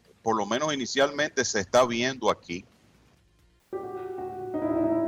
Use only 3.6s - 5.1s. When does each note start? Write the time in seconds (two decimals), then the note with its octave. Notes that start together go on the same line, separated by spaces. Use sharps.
3.73 G4
3.83 F#4
4.18 F#4
4.54 D#4
4.62 E4
4.69 D#4
4.76 E4
4.84 D#4
4.92 E4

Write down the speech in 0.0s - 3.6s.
por lo menos inicialmente se está viendo aquí,